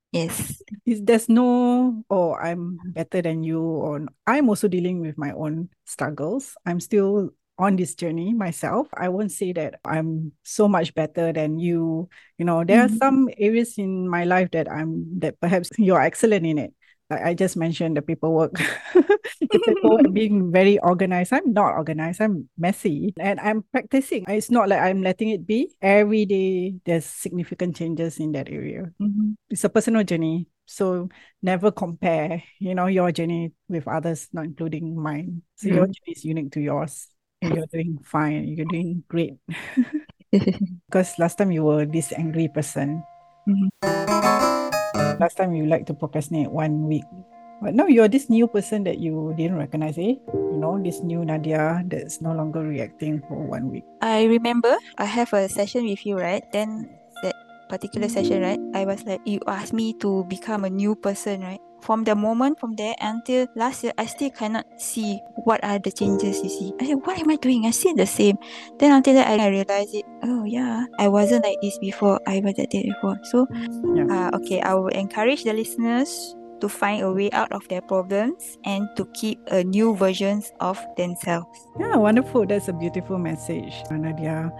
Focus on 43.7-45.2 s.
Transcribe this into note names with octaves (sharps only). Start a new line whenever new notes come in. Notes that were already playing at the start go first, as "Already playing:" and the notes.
E3 G3
G#3 E4
G#3 B3 A4 C#5
C4 D4 E4
D#5 G#5
G#2 D3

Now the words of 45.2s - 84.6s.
Last time you like to procrastinate one week. But now you're this new person that you didn't recognize, eh? You know, this new Nadia that's no longer reacting for one week. I remember I have a session with you, right? Then that particular session, right? I was like, you asked me to become a new person, right? From the moment from there until last year, I still cannot see what are the changes. You see, I said, what am I doing? I still the same. Then until that, I realized it. Oh yeah, I wasn't like this before. I was like that before. So, Yeah. uh, okay, I will encourage the listeners to find a way out of their problems and to keep a new versions of themselves. Yeah, wonderful. That's a beautiful message, Nadia.